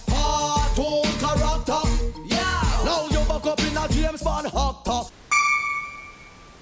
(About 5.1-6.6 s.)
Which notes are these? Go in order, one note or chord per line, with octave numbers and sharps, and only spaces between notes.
D6 C#7 D7